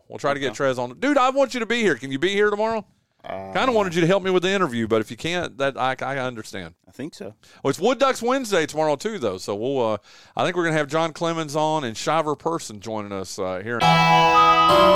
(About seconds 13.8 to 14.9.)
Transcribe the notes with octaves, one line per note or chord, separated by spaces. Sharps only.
E3 E4 F#5 G#5
D#6
F#3 D4 F4 C6